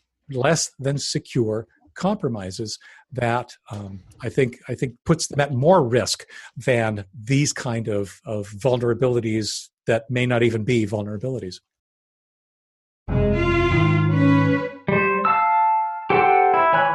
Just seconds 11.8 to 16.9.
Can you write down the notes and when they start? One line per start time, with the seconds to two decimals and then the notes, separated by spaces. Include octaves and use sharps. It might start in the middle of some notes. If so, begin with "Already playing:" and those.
13.08 F#1 E2 C3 G#3
13.37 F4
13.71 G#2 D#3
14.10 C#4 B4
14.88 G3 C5
15.25 F5 A5 E6
16.10 G4 A4 C5 F#5 G5
16.54 E4
16.73 E3 C#5 G#5 B5 F#6